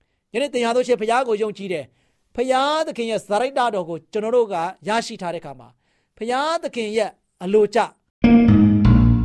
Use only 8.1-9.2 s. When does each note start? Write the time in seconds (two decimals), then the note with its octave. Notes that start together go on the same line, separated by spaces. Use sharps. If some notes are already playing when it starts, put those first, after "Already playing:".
8.24 A#3
8.48 G#2
8.84 A#1